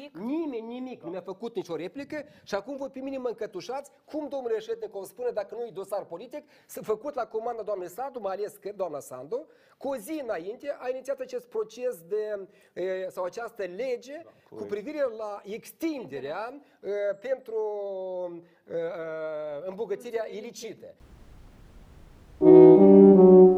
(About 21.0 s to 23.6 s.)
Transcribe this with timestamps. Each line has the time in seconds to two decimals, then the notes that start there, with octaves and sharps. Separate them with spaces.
22.41 E3 D#4 F#4
22.77 G3 D4
23.14 F#3